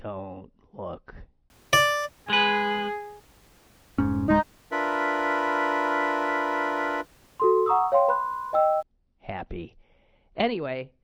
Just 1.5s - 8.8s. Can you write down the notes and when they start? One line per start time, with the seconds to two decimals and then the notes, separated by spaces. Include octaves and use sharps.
1.73 D5
2.30 G#3 G#4 B4
3.98 F1 G#2 C#4
4.28 D1 G#3 D#4
4.71 D4 F4 A#4 B4 E5 B5
7.40 F#4 A4 C6
7.66 F#5 A#5 C#6 D#6 E6
7.92 C#5 F5 G5 C6
8.08 B4 B5 C6 F#6
8.53 D#5 G5 E6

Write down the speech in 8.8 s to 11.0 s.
happy. Anyway,